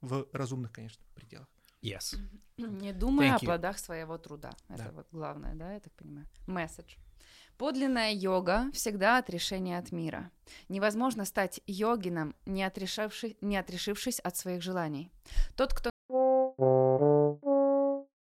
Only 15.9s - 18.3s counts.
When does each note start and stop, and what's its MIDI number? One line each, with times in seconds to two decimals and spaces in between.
16.12 16.44 60
16.60 16.99 48
16.99 17.28 50
17.46 17.98 61